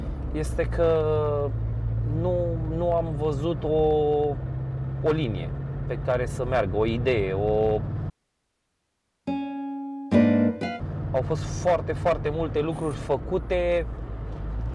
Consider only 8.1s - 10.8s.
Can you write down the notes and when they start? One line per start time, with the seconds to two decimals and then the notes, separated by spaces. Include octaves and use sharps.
9.27 C#4
10.11 G#2 A#3 D4 B4
10.61 B4 F5